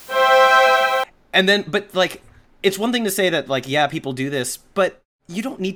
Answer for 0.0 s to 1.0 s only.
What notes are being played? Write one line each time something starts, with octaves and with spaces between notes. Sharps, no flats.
C5 E5 G5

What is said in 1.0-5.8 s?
and then, but, like, it's one thing to say that, like, yeah, people do this, but you don't need